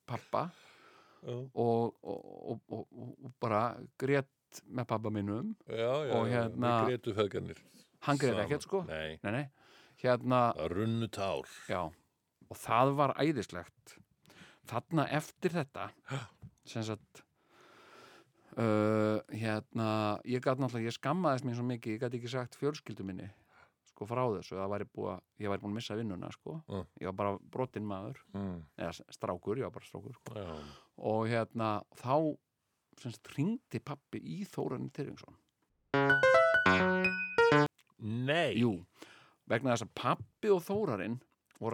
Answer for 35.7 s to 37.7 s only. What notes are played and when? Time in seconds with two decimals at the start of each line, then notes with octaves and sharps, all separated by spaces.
35.94 C#3
36.10 F#6
36.23 C5
36.34 E5
36.54 F#6
36.66 F#2
36.80 F#3
37.04 D#7
37.38 A#4
37.52 D3